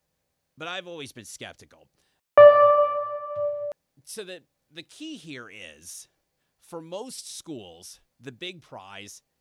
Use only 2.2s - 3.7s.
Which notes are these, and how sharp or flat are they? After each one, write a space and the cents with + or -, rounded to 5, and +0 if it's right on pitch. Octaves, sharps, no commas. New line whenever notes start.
D5 -5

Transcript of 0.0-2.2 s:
But I've always been skeptical.